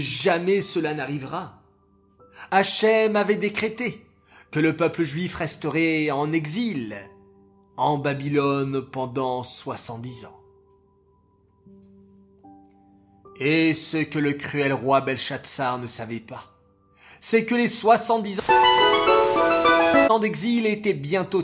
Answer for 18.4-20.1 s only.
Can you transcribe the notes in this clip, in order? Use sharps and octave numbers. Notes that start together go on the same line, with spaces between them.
F#4 B4 A5
B5
E4 G#4 B4 B5
C#6
F#4 A4 C#5 E6
E4 B4 D6
E6
E4 B4 D6
G#5
C#4 E5